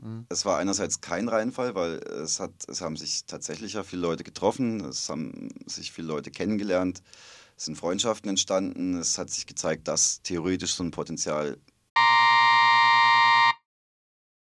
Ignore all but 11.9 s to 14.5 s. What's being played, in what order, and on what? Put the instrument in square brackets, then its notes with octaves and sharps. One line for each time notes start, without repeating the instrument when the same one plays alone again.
[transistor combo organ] A#5 C6 D6